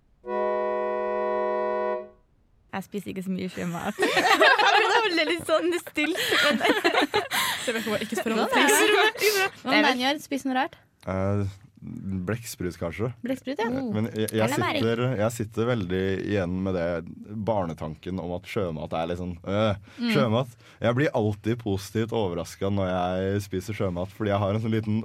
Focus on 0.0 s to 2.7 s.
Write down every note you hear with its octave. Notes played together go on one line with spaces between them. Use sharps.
G#3 F#4 B4